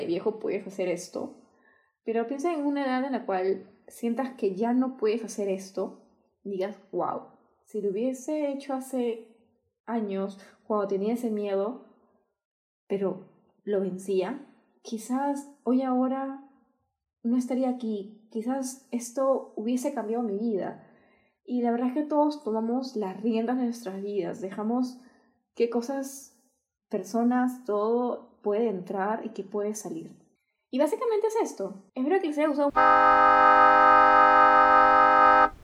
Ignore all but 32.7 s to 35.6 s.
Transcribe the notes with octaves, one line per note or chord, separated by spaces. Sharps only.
C4 D#4 G#4